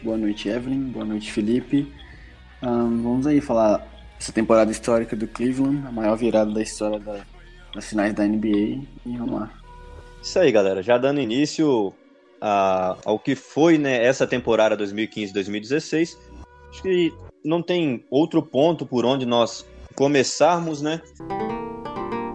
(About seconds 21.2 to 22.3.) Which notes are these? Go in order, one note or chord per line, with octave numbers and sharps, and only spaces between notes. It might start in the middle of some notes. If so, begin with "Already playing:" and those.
Already playing: C3 E3
G3
A3
A#3
D4
A#2 G3 C4
A#3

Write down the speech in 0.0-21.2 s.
Boa noite, Evelyn. Boa noite, Felipe. Um, vamos aí falar essa temporada histórica do Cleveland, a maior virada da história da, das finais da NBA. E vamos lá. Isso aí, galera. Já dando início a, ao que foi né, essa temporada 2015-2016, acho que não tem outro ponto por onde nós começarmos, né?